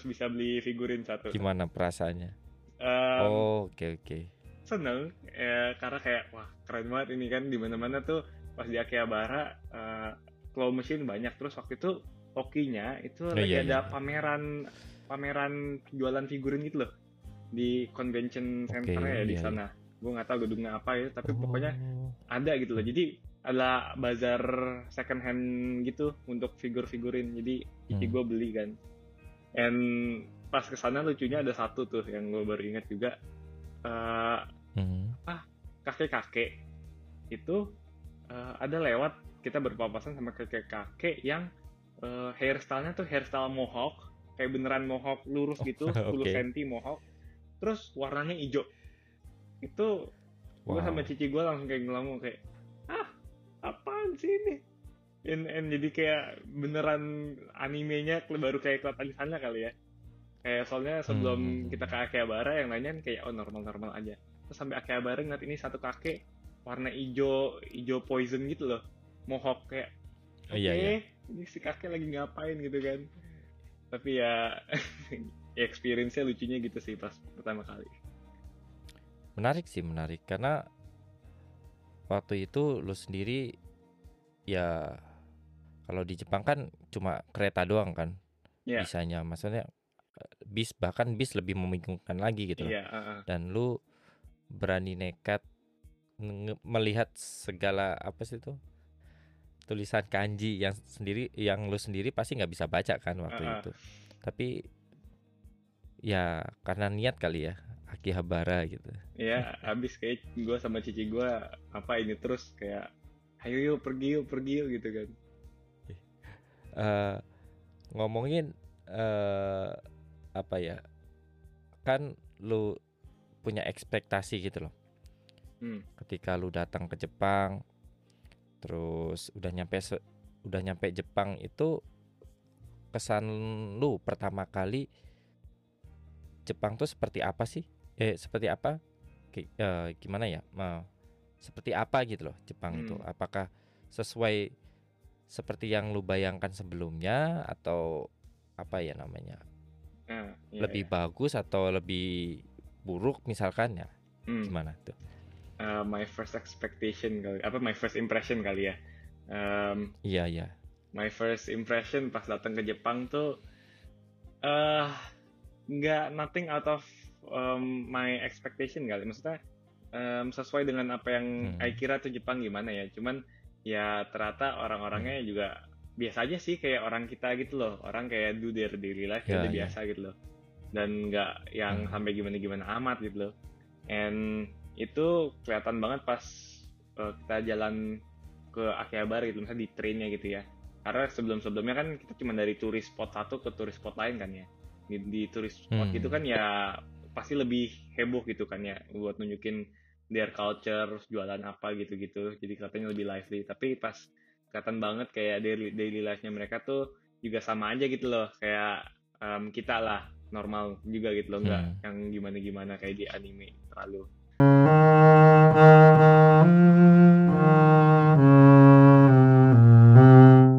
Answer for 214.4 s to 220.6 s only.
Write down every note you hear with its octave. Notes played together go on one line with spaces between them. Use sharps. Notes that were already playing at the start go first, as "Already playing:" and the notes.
Already playing: C#3
D#3
D#3
D#3
F3
D#3
C#3
C3
A#2
C3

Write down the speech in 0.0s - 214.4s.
bisa beli figurin satu Gimana perasaannya? Em, Oh, oke oke. seneng ya karena kayak wah keren banget ini kan di mana mana tuh pas di Akihabara eh, claw machine banyak terus waktu itu hokinya itu Oh, lagi iya, ada iya. pameran pameran jualan figurin gitu loh di convention center ya di iya, sana gue nggak tahu gedungnya apa ya tapi Oh. pokoknya ada gitu loh jadi ada bazar second hand gitu untuk figur-figurin jadi Hmm. gue beli kan and pas ke sana lucunya ada satu tuh yang gue baru ingat juga Eh, Hmm. kakek-kakek itu eh, ada lewat kita berpapasan sama kakek-kakek yang eh, hairstylenya tuh hairstyle mohawk kayak beneran mohawk lurus gitu 10 oke. cm mohawk terus warnanya hijau itu gue Wow. sama cici gue langsung kayak ngelamun kayak ah apaan sih ini and, and jadi kayak beneran animenya baru kayak kelihatan di sana kali ya. Kayak soalnya sebelum Hmm. kita ke Akihabara yang kan kayak oh normal-normal aja. Terus sampai Akihabara ngeliat ini satu kakek warna hijau hijau poison gitu loh. Mohawk kayak Oh, iya, "Oke, iya. ini si kakek lagi ngapain? gitu kan. Tapi ya experience-nya lucunya gitu sih pas pertama kali. Menarik sih, menarik. Karena waktu itu lu sendiri ya kalau di Jepang kan cuma kereta doang kan Iya. bisanya maksudnya eh, bis bahkan bis lebih membingungkan lagi gitu loh. iya uh-uh. dan lu berani nekat melihat segala apa sih itu tulisan kanji yang sendiri yang lu sendiri pasti nggak bisa baca kan waktu Uh-uh. itu tapi ya karena niat kali ya Akihabara gitu Iya, habis kayak gue sama cici gue apa ini terus kayak ayo yuk pergi yuk pergi yuk gitu kan. Eh, ngomongin eh apa ya kan lu punya ekspektasi gitu loh. Hmm. ketika lu datang ke Jepang terus udah nyampe udah nyampe Jepang itu kesan lu pertama kali Jepang tuh seperti apa sih? Eh seperti apa? Ki- eh, gimana ya? Ma- seperti apa gitu loh Jepang itu? Hmm. apakah sesuai seperti yang lu bayangkan sebelumnya atau apa ya namanya Nah, iya, lebih iya. bagus atau lebih buruk misalkan ya Hmm. gimana tuh Uh, my first expectation kali, apa my first impression kali ya. Um, iya iya my first impression pas datang ke Jepang tuh eh nggak nothing out of um, my expectation kali maksudnya em, sesuai dengan apa yang Hmm. I kira tuh Jepang gimana ya cuman ya ternyata orang-orangnya juga biasa aja sih kayak orang kita gitu loh orang kayak do their daily life udah ya. biasa gitu loh dan nggak yang Hmm. sampai gimana-gimana amat gitu loh and itu kelihatan banget pas eh, kita jalan ke Akihabara gitu misalnya di trainnya gitu ya karena sebelum-sebelumnya kan kita cuma dari turis spot satu ke turis spot lain kan ya di, di turis spot Hmm. gitu kan ya pasti lebih heboh gitu kan ya buat nunjukin their culture jualan apa gitu-gitu. Jadi kelihatannya lebih lively. Tapi pas kelihatan banget kayak daily, daily life-nya mereka tuh juga sama aja gitu loh. Kayak em, kita lah normal juga gitu loh. Nggak Hmm. yang gimana gimana kayak di anime terlalu.